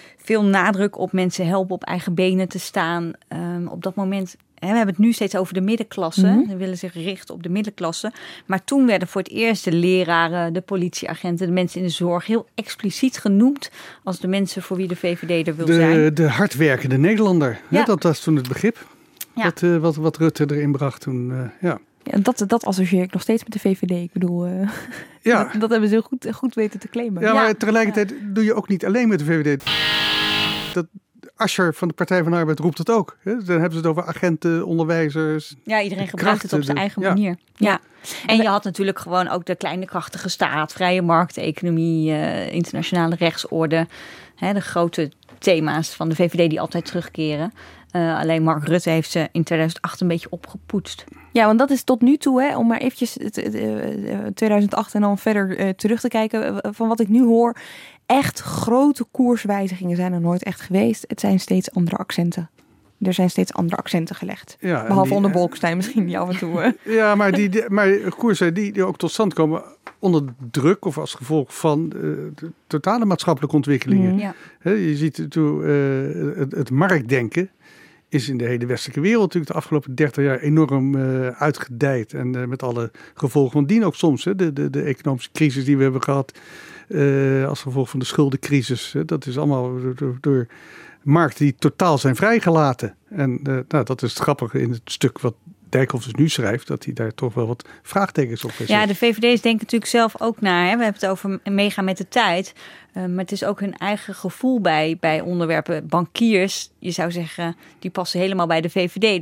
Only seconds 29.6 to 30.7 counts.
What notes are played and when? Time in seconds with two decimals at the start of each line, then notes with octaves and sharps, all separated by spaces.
29.67 D#3 G#3